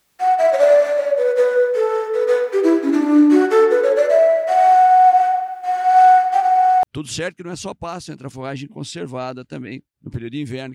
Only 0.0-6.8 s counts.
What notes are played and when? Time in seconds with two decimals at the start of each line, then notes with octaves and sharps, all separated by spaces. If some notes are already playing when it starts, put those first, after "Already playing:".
0.20 F#5
0.39 E5
0.53 C#5
0.59 D5
0.97 C#5
1.17 B4
1.37 B4
1.76 A4
2.14 B4
2.28 B4
2.53 G4
2.64 E4
2.83 C#4
2.93 D4
3.32 F#4
3.51 A4
3.71 B4
3.83 C#5
3.96 D5
4.10 E5
4.48 F#5
5.65 F#5
6.33 G5
6.44 F#5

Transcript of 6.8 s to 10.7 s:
Tudo certo que não é só pasto, entra forragem conservada também, no período de inverno,